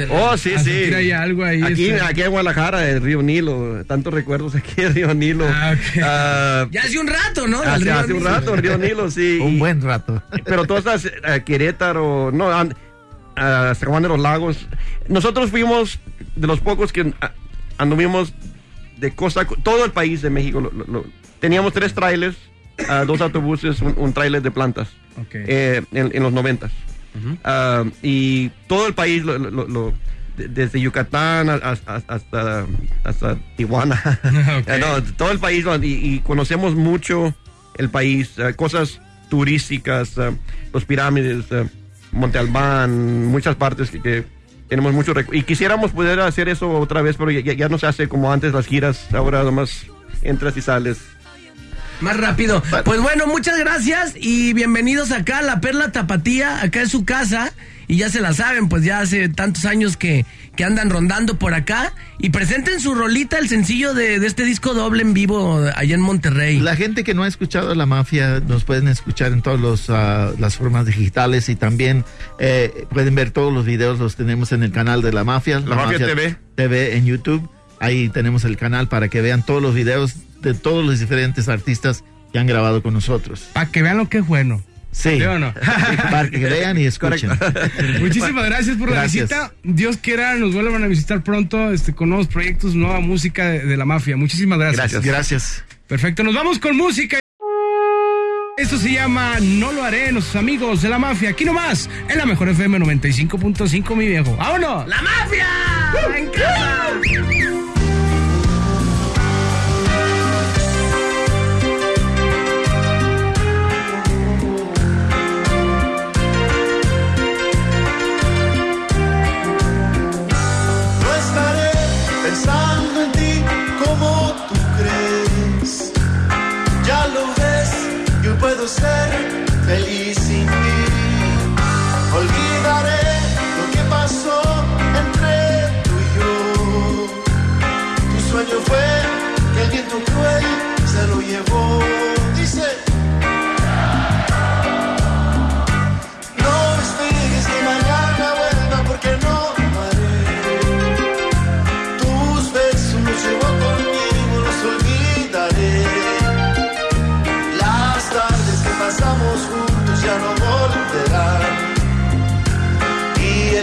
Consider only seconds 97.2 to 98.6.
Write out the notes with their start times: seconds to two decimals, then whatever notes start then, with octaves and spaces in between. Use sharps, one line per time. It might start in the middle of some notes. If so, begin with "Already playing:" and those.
97.43 G#4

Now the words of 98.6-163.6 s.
Esto se llama No lo haré, nuestros amigos de la mafia. Aquí nomás, en la mejor FM 95.5, mi viejo. ¡Vámonos! ¡La mafia! ¡En casa! No puedo ser feliz sin ti. Olvidaré